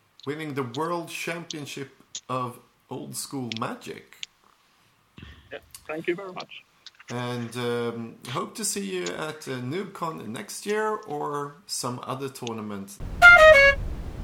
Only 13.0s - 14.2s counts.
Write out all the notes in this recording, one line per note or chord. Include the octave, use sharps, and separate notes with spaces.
F5
D#5
C#5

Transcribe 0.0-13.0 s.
winning the world championship of old school magic. Yeah, thank you very much. And um, hope to see you at uh, NoobCon next year or some other tournament